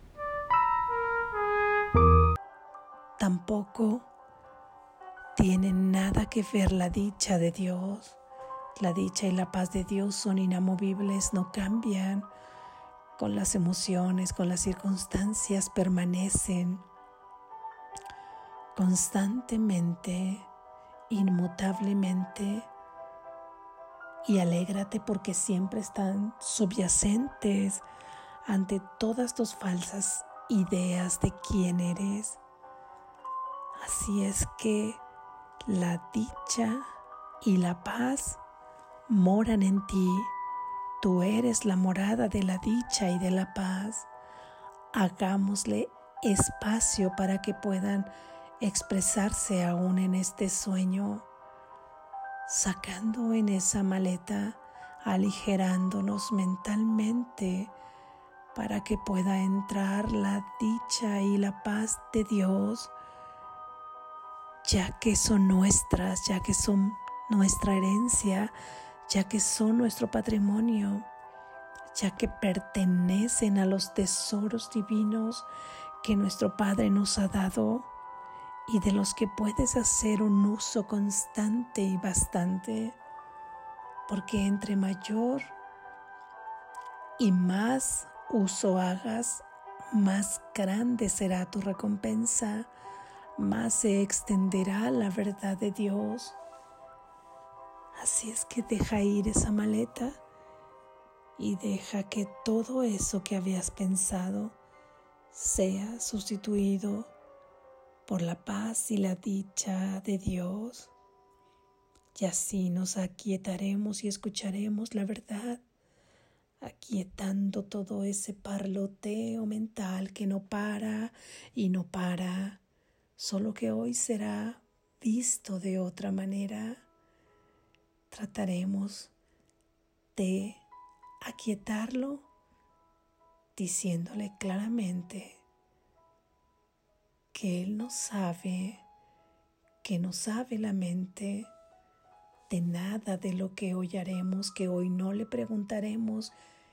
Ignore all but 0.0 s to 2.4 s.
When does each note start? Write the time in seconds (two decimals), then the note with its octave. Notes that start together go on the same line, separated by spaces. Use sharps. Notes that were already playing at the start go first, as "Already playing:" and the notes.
0.17 D5
0.51 A#5 B5 E6
0.90 A#4
1.33 G#4
1.94 E2 A#4 D6 D#6